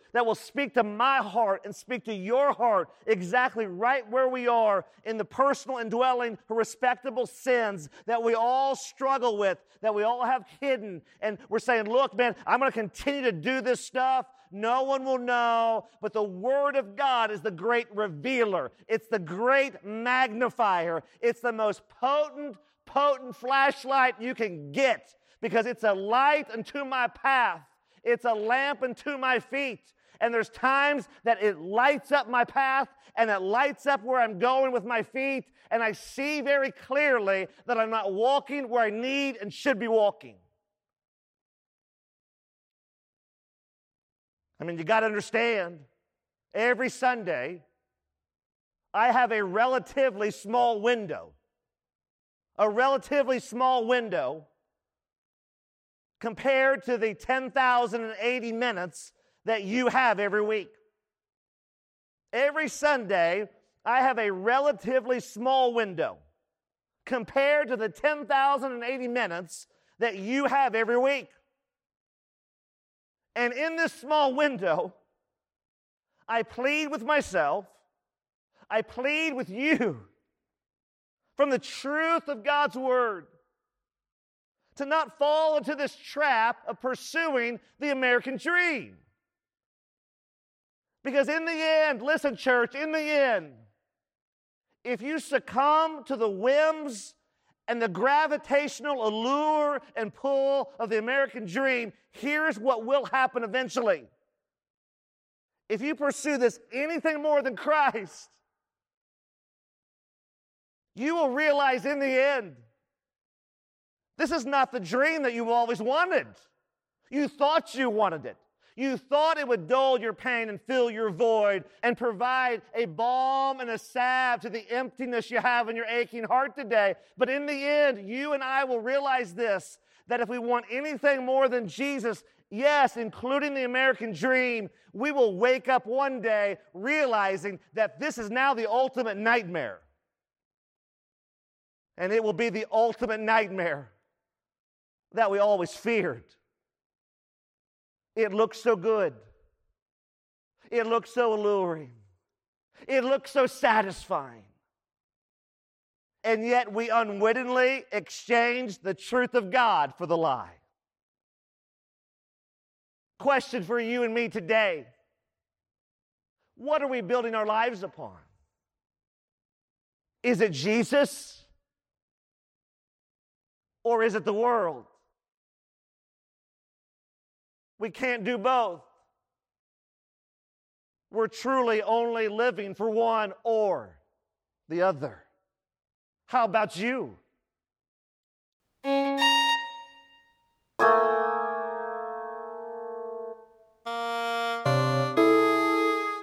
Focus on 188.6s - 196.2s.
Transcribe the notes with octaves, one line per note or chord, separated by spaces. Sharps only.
C#4
A#5
A3 A#3 G#5 D#6
A#3
C3 D4 C#5 F5 C6
E4 G#4 A4